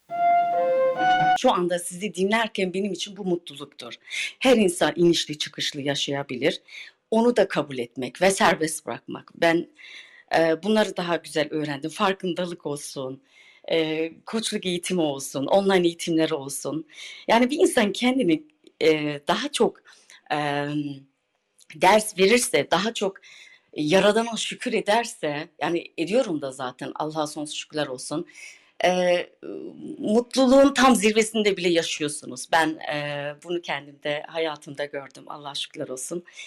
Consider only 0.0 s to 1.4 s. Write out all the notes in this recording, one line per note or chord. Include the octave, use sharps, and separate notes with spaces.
F5
C5
F#5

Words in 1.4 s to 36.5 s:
Şu anda sizi dinlerken benim için bu mutluluktur. Her insan inişli çıkışlı yaşayabilir. Onu da kabul etmek ve serbest bırakmak. Ben e, bunları daha güzel öğrendim. Farkındalık olsun, e, koçluk eğitimi olsun, online eğitimleri olsun. Yani bir insan kendini e, daha çok e, ders verirse, daha çok Yaradan'a şükür ederse, yani ediyorum da zaten Allah'a sonsuz şükürler olsun. e, mutluluğun tam zirvesinde bile yaşıyorsunuz. Ben e, bunu kendimde, hayatımda gördüm. Allah'a şükürler olsun.